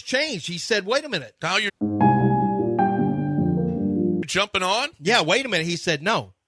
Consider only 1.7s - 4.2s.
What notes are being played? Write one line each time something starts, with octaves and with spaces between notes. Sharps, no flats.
G#2
C2 G#5
C2
G3
A#2
G3 G5
G1
D3
F2
A#3
G2
F3